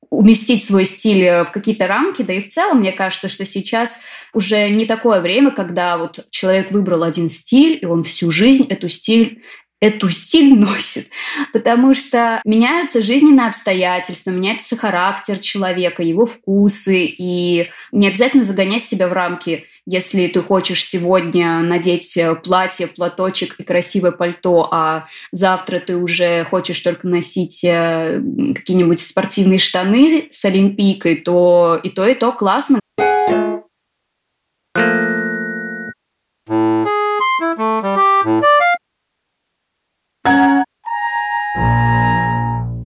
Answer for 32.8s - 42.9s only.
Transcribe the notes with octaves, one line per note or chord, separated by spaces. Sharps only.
G#4 F#5 G#5
G#3 A3 F4
F3 A3 A#3 F#6 A#6
A2
G#4
C6
E4
A3
G3
G4
A2
D5
F5
C#4 F#5 A#5 G#6
G#5 A#5
A#1